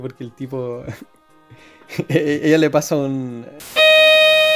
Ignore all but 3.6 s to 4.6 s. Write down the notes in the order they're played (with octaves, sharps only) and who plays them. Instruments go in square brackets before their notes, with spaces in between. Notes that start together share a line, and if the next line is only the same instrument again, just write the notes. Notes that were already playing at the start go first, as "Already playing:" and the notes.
[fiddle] D#5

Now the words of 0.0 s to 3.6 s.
porque el tipo. E-, e-, ella le pasa un.